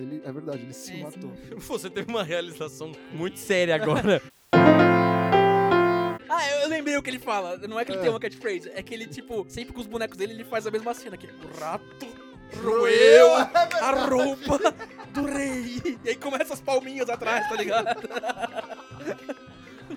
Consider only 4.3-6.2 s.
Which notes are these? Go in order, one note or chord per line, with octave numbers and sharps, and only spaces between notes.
A2 F3 A3 C4 F4
D#4
F4
G4
F4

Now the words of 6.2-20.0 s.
Ah, eu, eu lembrei o que ele fala. Não é que ele É. tem uma catchphrase, é que ele, tipo, sempre com os bonecos dele, ele faz a mesma cena. Que o rato roeu a roupa do rei. E aí começa as palminhas atrás, tá ligado?